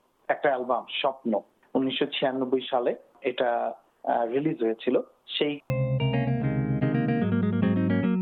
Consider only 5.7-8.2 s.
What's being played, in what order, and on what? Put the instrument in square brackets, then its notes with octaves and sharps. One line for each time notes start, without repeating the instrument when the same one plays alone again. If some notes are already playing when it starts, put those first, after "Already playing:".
Already playing: [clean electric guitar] C#2 C3 C5
C#2 C3 A#4
A#3 C#4
A#3
C#2 C3 D#3 G#3
C#2 C3 D#3 G#3
A#3
A#3
G#2 F#3 G#3
A#3
G#3
A#3
G#2 F#3 G#3 C4
C4 D#4
A#3 C#4
F#3 A#3